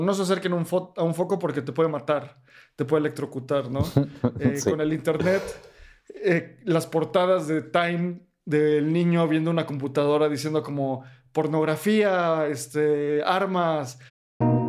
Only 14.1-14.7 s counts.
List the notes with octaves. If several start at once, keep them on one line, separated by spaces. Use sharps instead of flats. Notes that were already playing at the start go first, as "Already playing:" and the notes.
B2 A#3 D#4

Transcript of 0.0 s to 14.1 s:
no se acerquen a un, a un foco porque te puede matar, te puede electrocutar, ¿no? Eh, con el internet, eh, las portadas de Time del niño viendo una computadora diciendo como pornografía, este, armas,